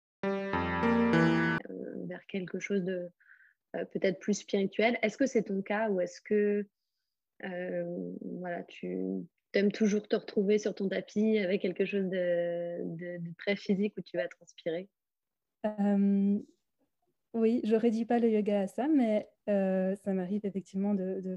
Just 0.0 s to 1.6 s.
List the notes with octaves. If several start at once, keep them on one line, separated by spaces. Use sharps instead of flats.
G3
F2
A#3
E3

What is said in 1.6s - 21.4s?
vers quelque chose de peut-être plus spirituel. Est-ce que c'est ton cas ou est-ce que voilà, tu, aimes toujours te retrouver sur ton tapis avec quelque chose de, très physique où tu vas transpirer euh, Oui, je ne rédis pas le yoga à ça, mais euh, ça m'arrive effectivement de,